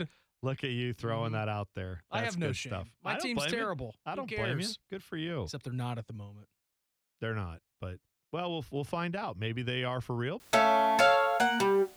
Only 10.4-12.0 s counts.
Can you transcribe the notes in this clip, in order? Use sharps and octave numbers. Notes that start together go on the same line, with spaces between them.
A3 C#4 A4 F5
A4 C#5 F5
A#3 F#5
G3